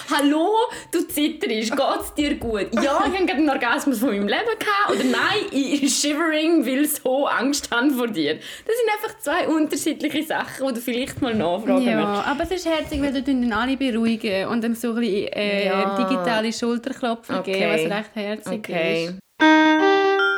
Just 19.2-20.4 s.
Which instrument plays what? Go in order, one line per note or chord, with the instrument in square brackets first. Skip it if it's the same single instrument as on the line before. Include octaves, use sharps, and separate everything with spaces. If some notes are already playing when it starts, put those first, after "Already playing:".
[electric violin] D#4 [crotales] G6
[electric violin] G4
[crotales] F6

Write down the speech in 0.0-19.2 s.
Hallo, du zitterst, geht's dir gut? Ja, ich habe gerade einen Orgasmus von meinem Leben gehabt. Oder nein, ich bin shivering, weil ich so Angst habe vor dir. Das sind einfach zwei unterschiedliche Sachen, die du vielleicht mal nachfragen Ja, möchtest. aber es ist herzig, weil du dann alle beruhigen und dann so ein bisschen äh, Ja. digitale Schulterklopfen Okay. geben, was recht herzig Okay, ist.